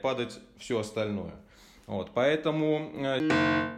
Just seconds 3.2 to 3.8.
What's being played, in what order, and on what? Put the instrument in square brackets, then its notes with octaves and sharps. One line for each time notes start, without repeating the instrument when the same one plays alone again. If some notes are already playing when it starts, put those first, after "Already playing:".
Already playing: [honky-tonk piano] D#3
F#1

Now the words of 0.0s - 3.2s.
падать все остальное. Вот, поэтому э,